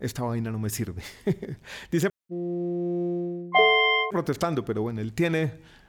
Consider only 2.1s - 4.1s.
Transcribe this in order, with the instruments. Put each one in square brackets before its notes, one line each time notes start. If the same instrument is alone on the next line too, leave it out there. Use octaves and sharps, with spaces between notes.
[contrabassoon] F3
[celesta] A4 E5 F#5 [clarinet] C6